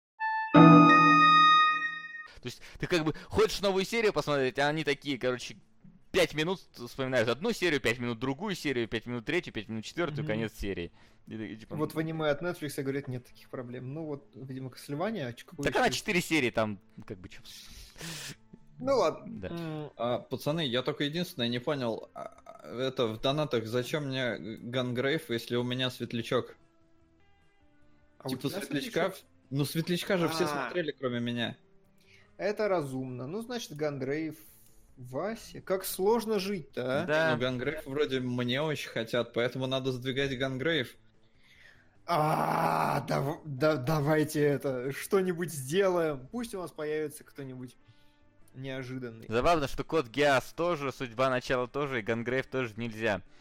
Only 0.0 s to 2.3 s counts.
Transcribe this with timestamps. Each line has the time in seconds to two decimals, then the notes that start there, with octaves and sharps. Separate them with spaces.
0.20 A5
0.55 B2 E3 D4 D#6
0.89 A#6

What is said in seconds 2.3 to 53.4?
То есть ты как бы хочешь новую серию посмотреть, а они такие, короче, пять минут вспоминают одну серию, пять минут другую серию, пять минут третью, пять минут четвертую, Мгм. конец серии. И такие, типа, Вот в аниме от Netflix говорят, нет таких проблем. Ну вот, видимо, Castlevania, а Так она еще? четыре серии там, как бы, чё. Ну ладно. Да. А, пацаны, я только единственное не понял, а, а, это в донатах, зачем мне Gungrave, если у меня светлячок? а у типа тебя светлячка? светлячок? Ну, светлячка же все А. смотрели, кроме меня. Это разумно. Ну, значит, Gungrave, Вася. Как сложно жить-то, а? Да. Ну, Gungrave вроде мне очень хотят, поэтому надо сдвигать Gungrave. А, дав- да- давайте это, что-нибудь сделаем. Пусть у нас появится кто-нибудь неожиданный. Забавно, что Code Geass тоже, судьба начала тоже, и Gungrave тоже нельзя.